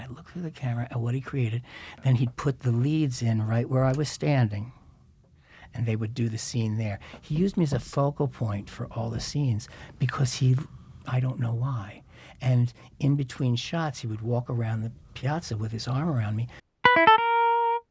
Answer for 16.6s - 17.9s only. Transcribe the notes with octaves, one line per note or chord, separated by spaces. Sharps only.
B4
E4
A4
A#4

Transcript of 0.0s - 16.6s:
I'd look through the camera at what he created. Then he'd put the leads in right where I was standing. And they would do the scene there. He used me as a focal point for all the scenes because he, I don't know why. And in between shots, he would walk around the piazza with his arm around me,